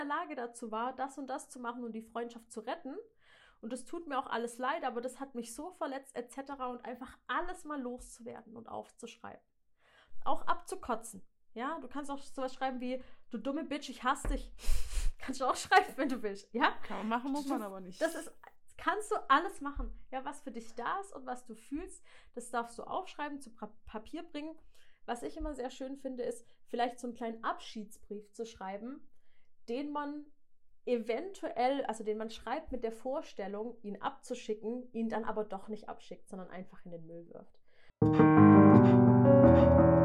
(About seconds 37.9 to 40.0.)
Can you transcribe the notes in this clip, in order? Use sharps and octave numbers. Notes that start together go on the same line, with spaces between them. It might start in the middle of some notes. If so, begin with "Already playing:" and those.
D#3
D#3
G#2
G3
B2
B2
B2
C#4
E2
E2
E2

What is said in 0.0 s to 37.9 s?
Lage dazu war, das und das zu machen und die Freundschaft zu retten. Und es tut mir auch alles leid, aber das hat mich so verletzt etc. und einfach alles mal loszuwerden und aufzuschreiben. Auch abzukotzen. Ja, du kannst auch sowas schreiben wie, du dumme Bitch, ich hasse dich. kannst du auch schreiben, wenn du willst. Ja? Kann man machen, muss man aber nicht. Das ist, kannst du alles machen. Ja, was für dich da ist und was du fühlst, das darfst du aufschreiben, zu Papier bringen. Was ich immer sehr schön finde, ist vielleicht so einen kleinen Abschiedsbrief zu schreiben, den man eventuell, also den man schreibt mit der Vorstellung, ihn abzuschicken, ihn dann aber doch nicht abschickt, sondern einfach in den Müll wirft.